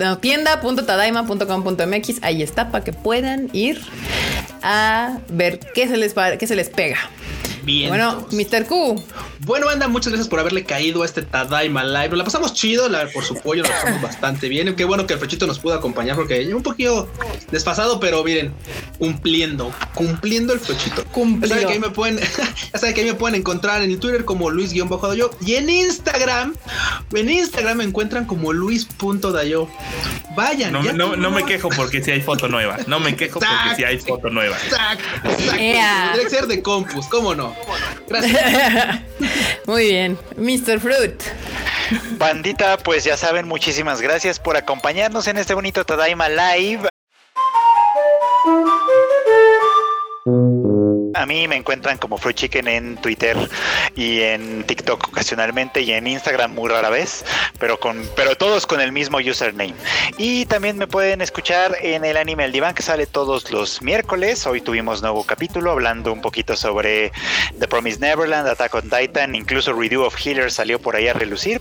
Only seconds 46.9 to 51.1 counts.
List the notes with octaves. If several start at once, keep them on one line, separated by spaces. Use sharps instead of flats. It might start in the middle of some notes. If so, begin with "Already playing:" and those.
C6
A#5
G#5
D5
B5
E4
D6
C5
C#5
A4
D6
B2
G#2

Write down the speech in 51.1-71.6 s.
A mí me encuentran como Fruit Chicken en Twitter y en TikTok ocasionalmente y en Instagram muy rara vez, pero con pero todos con el mismo username. Y también me pueden escuchar en el anime El Diván que sale todos los miércoles. Hoy tuvimos nuevo capítulo hablando un poquito sobre The Promised Neverland, Attack on Titan, incluso Review of Healer salió por ahí a relucir